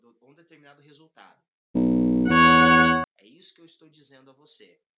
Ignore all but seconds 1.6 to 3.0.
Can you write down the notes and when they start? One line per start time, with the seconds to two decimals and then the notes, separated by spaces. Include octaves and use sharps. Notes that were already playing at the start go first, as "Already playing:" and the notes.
1.75 B1
2.29 E2 C#5 F#5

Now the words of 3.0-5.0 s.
É isso que eu estou dizendo a você.